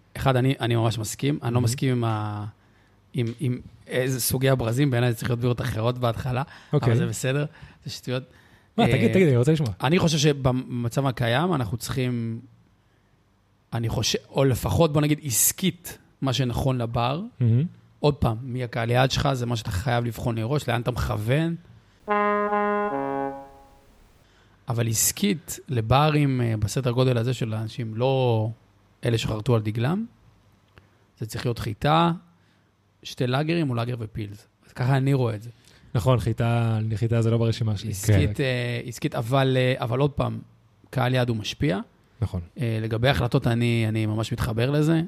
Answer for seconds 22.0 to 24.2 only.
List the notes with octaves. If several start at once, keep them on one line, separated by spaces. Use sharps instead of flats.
G#3
G#3
C#3